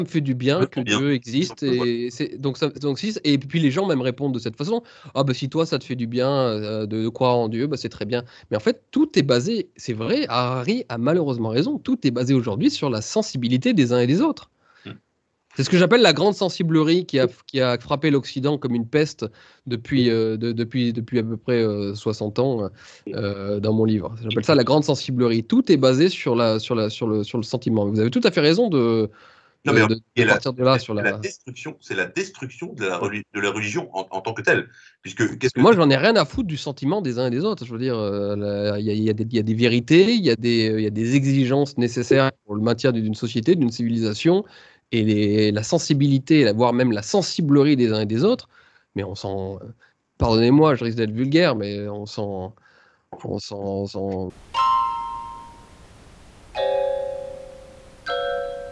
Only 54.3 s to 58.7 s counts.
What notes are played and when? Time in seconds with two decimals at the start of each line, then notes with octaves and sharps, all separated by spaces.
54.54 A#5 C6 E6
56.55 G4 C5 C#5 D#5 F#5 G#5
58.06 B4 C#5 F5 E6 F#6 G6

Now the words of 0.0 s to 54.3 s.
fait du bien que Dieu existe. Et, donc, ça, donc, et puis les gens même répondent de cette façon Ah, bah si toi, ça te fait du bien euh, de, croire en Dieu, bah, c'est très bien. Mais en fait, tout est basé, c'est vrai, Harari a malheureusement raison, tout est basé aujourd'hui sur la sensibilité des uns et des autres. Mmh. C'est ce que j'appelle la grande sensiblerie qui a, qui a frappé l'Occident comme une peste depuis, euh, depuis, depuis à peu près 60 euh, ans dans mon livre. J'appelle ça la grande sensiblerie. Tout est basé sur, la, sur, la, sur, le, sur le sentiment. Vous avez tout à fait raison de, non, mais de, partir de là sur la... destruction, c'est la destruction de la, de la religion en, tant que telle. Puisque, que Moi, j'en ai rien à foutre du sentiment des uns et des autres. Je veux dire, euh, il y, a des vérités, il y, a des, y a des exigences nécessaires pour le maintien d'une société, d'une civilisation, et les, la sensibilité, voire même la sensiblerie des uns et des autres. Mais on s'en. Pardonnez-moi, je risque d'être vulgaire, mais on s'en. On s'en.